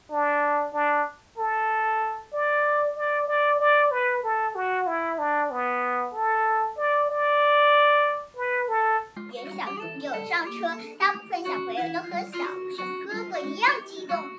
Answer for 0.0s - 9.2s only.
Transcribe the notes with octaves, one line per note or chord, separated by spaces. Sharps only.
D4
D4
A4
D5
D5
D5
D5
B4
A4
F#4
E4
D4
B3
A4
D5
D5
B4
A4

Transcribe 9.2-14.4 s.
有些小朋友上车，大部分小朋友都和小熊哥哥一样激动，